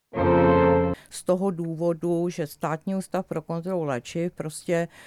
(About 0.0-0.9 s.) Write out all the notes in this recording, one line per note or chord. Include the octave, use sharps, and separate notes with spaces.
F2 C#3 F3 A#3 A4 C5